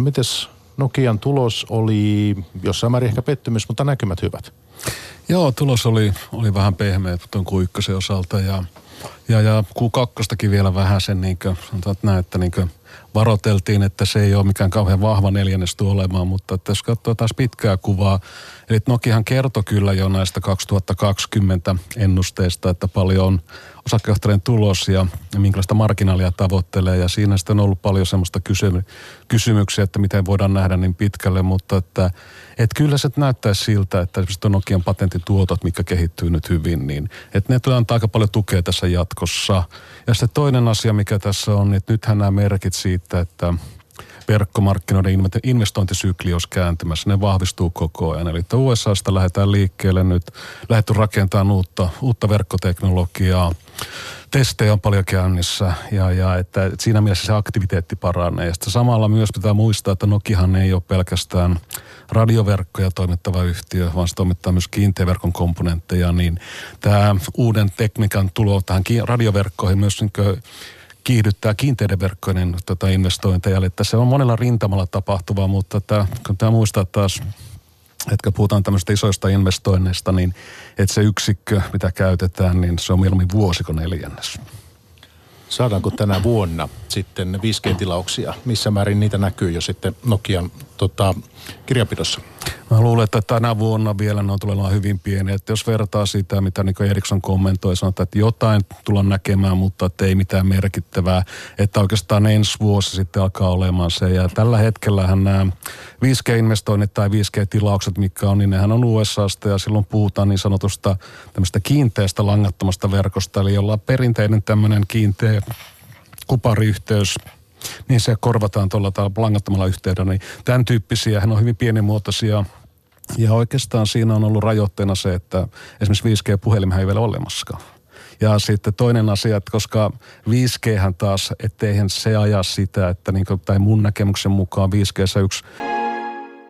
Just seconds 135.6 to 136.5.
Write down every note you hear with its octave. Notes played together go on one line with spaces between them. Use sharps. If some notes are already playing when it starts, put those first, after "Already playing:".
Already playing: A#3 C#4 F4 G#4 G#5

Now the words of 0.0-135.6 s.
mites Nokian tulos oli jossain määrin ehkä pettymys, mutta näkymät hyvät. Joo, tulos oli, oli vähän pehmeä tuon kuikkosen osalta ja, ja, ja Q2 vielä vähän sen, niin kuin, sanotaan näin, että niin kuin, varoteltiin, että se ei ole mikään kauhean vahva neljännes olemaan, mutta jos katsoo taas pitkää kuvaa, eli Nokihan kertoi kyllä jo näistä 2020 ennusteista, että paljon on osakkeenohtajien tulos ja, ja minkälaista marginaalia tavoittelee. Ja siinä sitten on ollut paljon semmoista kysymy- kysymyksiä, että miten voidaan nähdä niin pitkälle, mutta että et kyllä se näyttäisi siltä, että esimerkiksi Nokian patenttituotot, mikä kehittyy nyt hyvin, niin että ne tulee antaa aika paljon tukea tässä jatkossa. Ja sitten toinen asia, mikä tässä on, että nythän nämä merkit siitä, että verkkomarkkinoiden investointisykli olisi kääntymässä. Ne vahvistuu koko ajan. Eli että USAsta lähdetään liikkeelle nyt, lähdetty rakentamaan uutta, uutta verkkoteknologiaa testejä on paljon käynnissä ja, ja että, että siinä mielessä se aktiviteetti paranee. Ja samalla myös pitää muistaa, että Nokihan ei ole pelkästään radioverkkoja toimittava yhtiö, vaan se toimittaa myös kiinteäverkon komponentteja, niin tämä uuden tekniikan tulo tähän radioverkkoihin myös niin kiihdyttää kiinteiden verkkojen tota investointeja. Eli se on monella rintamalla tapahtuvaa, mutta että, kun tämä muistaa taas että puhutaan tämmöistä isoista investoinneista, niin että se yksikkö, mitä käytetään, niin se on mieluummin vuosiko neljännes. Saadaanko tänä vuonna sitten 5G-tilauksia? Missä määrin niitä näkyy jo sitten Nokian tota, kirjapidossa? Mä luulen, että tänä vuonna vielä ne on tulemaan hyvin pieni. Että jos vertaa sitä, mitä Niko Eriksson kommentoi, sanotaan, että jotain tullaan näkemään, mutta että ei mitään merkittävää. Että oikeastaan ensi vuosi sitten alkaa olemaan se. Ja tällä hetkellähän nämä 5G-investoinnit tai 5G-tilaukset, mikä on, niin nehän on USAsta ja silloin puhutaan niin sanotusta tämmöistä kiinteästä langattomasta verkosta, eli jolla perinteinen tämmöinen kiinteä kupariyhteys niin se korvataan tuolla langattomalla yhteydellä. Niin tämän tyyppisiä, hän on hyvin pienimuotoisia ja oikeastaan siinä on ollut rajoitteena se, että esimerkiksi 5G-puhelimia ei vielä ole olemassakaan. Ja sitten toinen asia, että koska 5G taas, etteihän se aja sitä, että niin kuin, tai mun näkemyksen mukaan 5G yksi